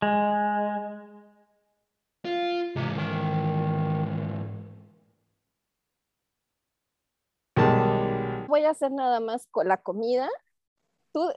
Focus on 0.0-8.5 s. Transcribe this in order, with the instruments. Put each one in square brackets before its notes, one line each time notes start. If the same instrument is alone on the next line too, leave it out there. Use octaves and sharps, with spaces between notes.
[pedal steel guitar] G#3
[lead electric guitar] F4
[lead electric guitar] G#2 E3 [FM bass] C3
[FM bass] D#3
[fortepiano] B1 D#3 G3 G#3 A5